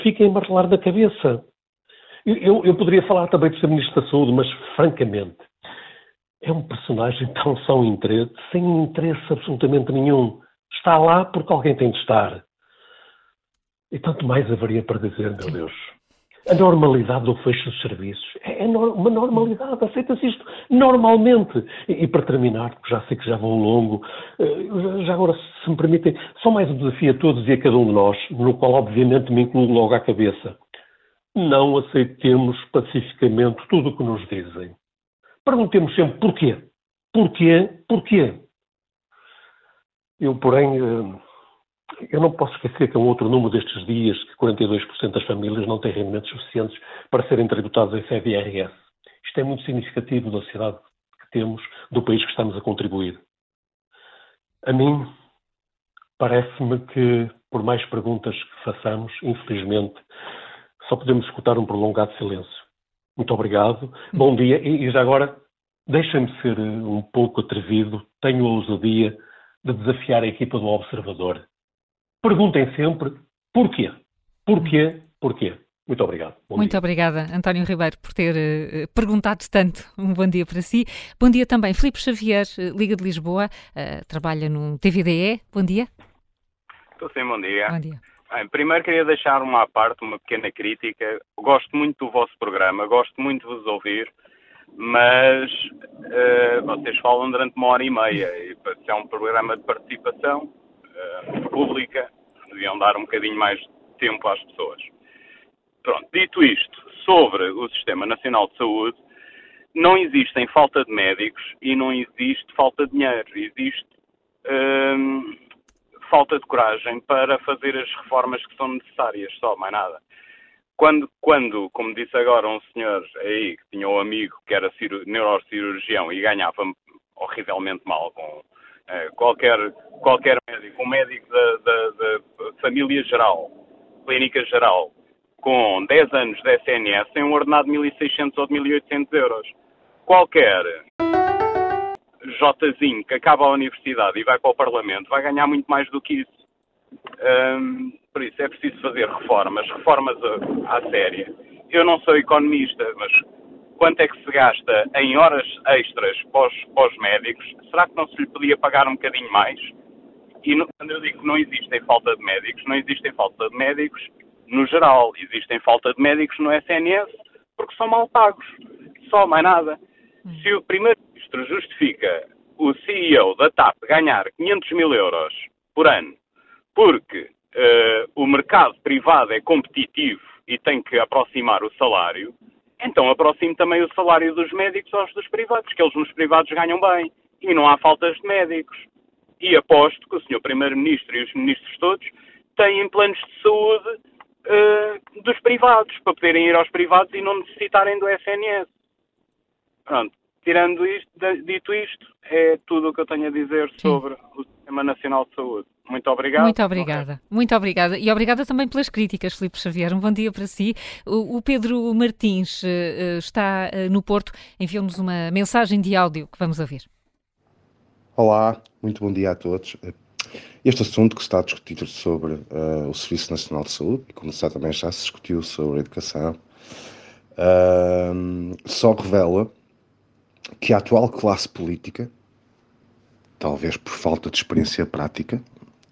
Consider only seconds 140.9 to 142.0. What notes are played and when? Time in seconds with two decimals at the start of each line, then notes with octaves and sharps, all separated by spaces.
141.00 E4
141.13 F#4
141.27 G4
141.40 A4
141.55 F#4
141.70 G4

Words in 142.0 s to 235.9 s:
Jzinho que acaba a universidade e vai para o Parlamento vai ganhar muito mais do que isso. Um, por isso é preciso fazer reformas, reformas à, à séria. Eu não sou economista, mas quanto é que se gasta em horas extras para os médicos? Será que não se lhe podia pagar um bocadinho mais? E no, quando eu digo que não existem falta de médicos, não existem falta de médicos no geral. Existem falta de médicos no SNS porque são mal pagos. Só, mais nada. Hum. Se o Primeiro-Ministro justifica o CEO da TAP ganhar 500 mil euros por ano porque uh, o mercado privado é competitivo e tem que aproximar o salário, então aproxime também o salário dos médicos aos dos privados, que eles nos privados ganham bem e não há faltas de médicos. E aposto que o Sr. Primeiro-Ministro e os ministros todos têm planos de saúde uh, dos privados, para poderem ir aos privados e não necessitarem do SNS. Pronto. Tirando isto, dito isto, é tudo o que eu tenho a dizer Sim. sobre o Sistema Nacional de Saúde. Muito obrigado. Muito obrigada. Okay. Muito obrigada. E obrigada também pelas críticas, Filipe Xavier. Um bom dia para si. O, o Pedro Martins uh, está uh, no Porto. Enviou-nos uma mensagem de áudio que vamos ouvir. Olá, muito bom dia a todos. Este assunto que se está a discutir sobre uh, o Serviço Nacional de Saúde, e como também já se discutiu sobre a educação, só revela que a atual classe política, talvez por falta de experiência prática,